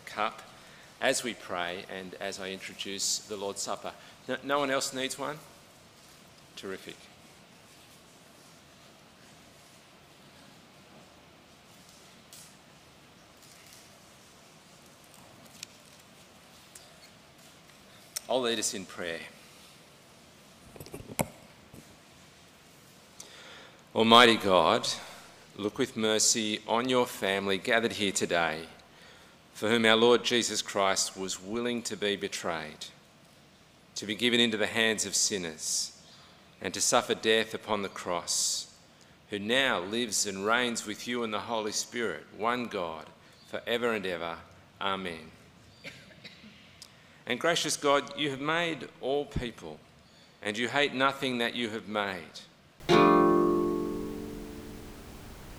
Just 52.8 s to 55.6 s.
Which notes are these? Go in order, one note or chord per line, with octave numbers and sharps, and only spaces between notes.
F3 G3 A3 D4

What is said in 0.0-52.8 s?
cup as we pray and as I introduce the Lord's Supper. No, no one else needs one? Terrific. I'll lead us in prayer. Almighty God, look with mercy on your family gathered here today, for whom our Lord Jesus Christ was willing to be betrayed, to be given into the hands of sinners, and to suffer death upon the cross, who now lives and reigns with you in the Holy Spirit, one God, for ever and ever. Amen. And gracious God, you have made all people, and you hate nothing that you have made,